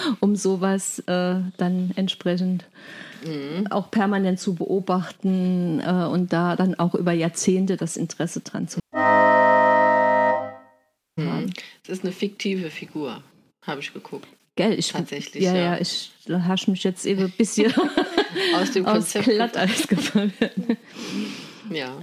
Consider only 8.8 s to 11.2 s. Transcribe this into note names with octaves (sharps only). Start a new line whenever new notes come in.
G#2 C4 D#4 D#5 E5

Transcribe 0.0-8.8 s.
um sowas äh, dann entsprechend mhm. auch permanent zu beobachten äh, und da dann auch über Jahrzehnte das Interesse dran zu